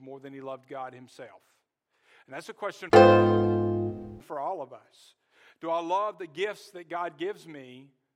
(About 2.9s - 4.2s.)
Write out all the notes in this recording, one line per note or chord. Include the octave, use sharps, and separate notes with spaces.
G#2 B3 F4 A4 B4 C5 G5